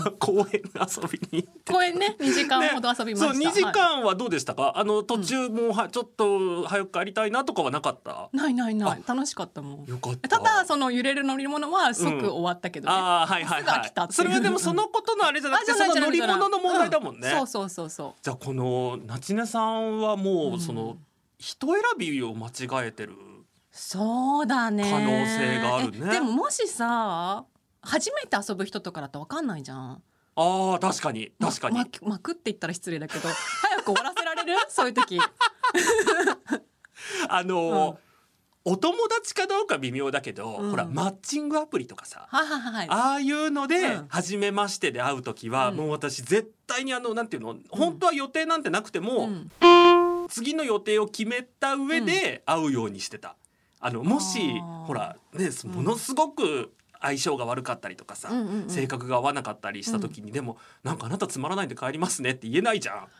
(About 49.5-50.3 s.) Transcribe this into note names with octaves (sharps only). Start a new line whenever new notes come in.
F4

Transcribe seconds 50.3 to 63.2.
次の予定を決めた上で会うようにしてた。あのもしほらねものすごく相性が悪かったりとかさ、うんうんうん。性格が合わなかったりした時に、でもなんかあなたつまらないんで帰りますねって言えないじゃん。